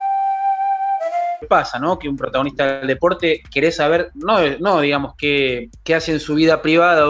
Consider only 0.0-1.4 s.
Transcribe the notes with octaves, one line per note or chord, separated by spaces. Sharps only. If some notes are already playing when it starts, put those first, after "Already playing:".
Already playing: G5
E5
F5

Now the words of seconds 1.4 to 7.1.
pasa, ¿no? Que un protagonista del deporte quiere saber, no, no digamos, qué, qué hace en su vida privada